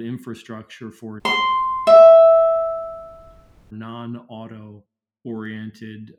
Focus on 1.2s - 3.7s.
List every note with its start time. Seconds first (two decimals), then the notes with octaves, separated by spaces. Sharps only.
1.25 C6
1.87 E5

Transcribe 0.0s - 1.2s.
infrastructure for